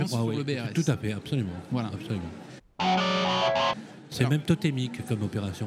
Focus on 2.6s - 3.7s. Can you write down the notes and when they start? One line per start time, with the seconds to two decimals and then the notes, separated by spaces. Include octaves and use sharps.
2.80 F2 F#3 F#4
2.97 G#3 D5
3.25 E2 B2
3.40 C3 C#5 E5
3.55 E2 A#2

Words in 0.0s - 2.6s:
crois, sur oui. le BRS. Tout à fait, absolument. Voilà. Absolument.